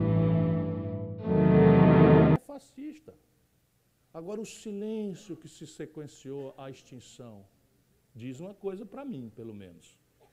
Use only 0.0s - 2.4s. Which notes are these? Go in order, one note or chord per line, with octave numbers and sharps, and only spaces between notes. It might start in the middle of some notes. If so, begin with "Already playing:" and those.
Already playing: A1 G2 E3
E2 C3 D#3 F#3 A3